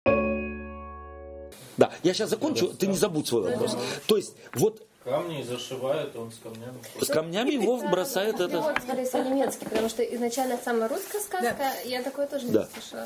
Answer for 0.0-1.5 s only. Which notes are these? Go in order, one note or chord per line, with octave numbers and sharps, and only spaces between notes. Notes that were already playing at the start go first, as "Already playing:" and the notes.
D2 C#5 D#7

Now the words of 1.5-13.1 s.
Да, я сейчас закончу, ты не забудь свой вопрос. То есть, вот Камни зашивают, он с камнями. С камнями его бросает это. Перевод, скорее всего, немецкий, потому что изначально самая русская сказка, я такое тоже не слышала.